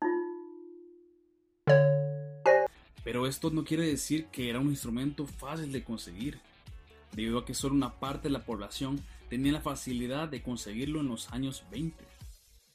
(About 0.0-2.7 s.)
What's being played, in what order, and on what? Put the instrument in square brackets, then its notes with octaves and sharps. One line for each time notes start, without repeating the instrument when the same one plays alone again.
[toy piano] D#4 F4
[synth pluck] D3 C#5
[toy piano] G4 C5 D5 [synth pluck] G#5 A#6